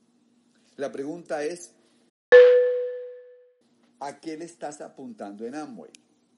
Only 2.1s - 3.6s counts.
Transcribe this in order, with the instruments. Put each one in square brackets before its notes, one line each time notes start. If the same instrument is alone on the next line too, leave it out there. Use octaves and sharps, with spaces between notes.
[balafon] B4